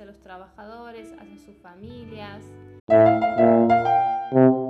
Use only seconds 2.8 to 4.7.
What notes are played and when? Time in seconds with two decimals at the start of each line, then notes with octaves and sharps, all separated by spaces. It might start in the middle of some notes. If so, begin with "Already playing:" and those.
2.90 A2 E5
3.06 F5
3.21 F5
3.38 A#2 E5
3.70 F5
3.85 G5
4.33 C3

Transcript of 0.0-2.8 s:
los trabajadores, hacia sus familias,